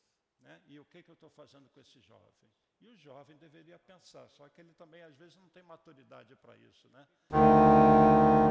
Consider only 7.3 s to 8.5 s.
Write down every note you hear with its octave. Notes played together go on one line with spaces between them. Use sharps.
D2 D#3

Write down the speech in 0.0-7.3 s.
né? e o que, que eu estou fazendo com esse jovem? E o jovem deveria pensar, só que ele também às vezes não tem maturidade para isso, né?